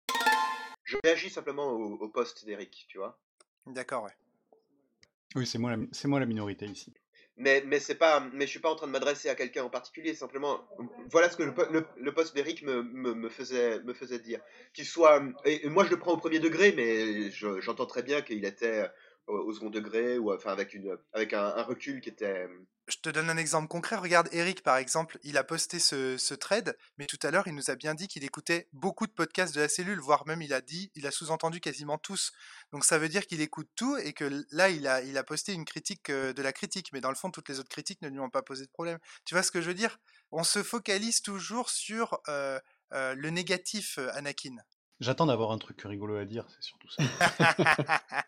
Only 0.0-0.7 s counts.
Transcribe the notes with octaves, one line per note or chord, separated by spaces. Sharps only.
C6
A#5
F5
A5
C6